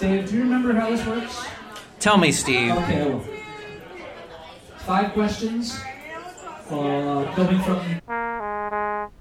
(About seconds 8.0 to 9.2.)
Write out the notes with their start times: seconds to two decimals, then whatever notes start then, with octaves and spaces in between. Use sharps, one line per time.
8.09 A#3
8.40 G#3
8.71 G#3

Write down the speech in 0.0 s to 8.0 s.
Dave, do you remember how this works? Tell me, Steve. Okay, I will. Five questions, uh, going from